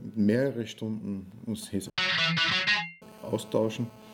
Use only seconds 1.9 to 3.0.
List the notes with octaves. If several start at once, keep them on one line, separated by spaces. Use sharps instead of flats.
F#3
E3
E3
F#3
G#3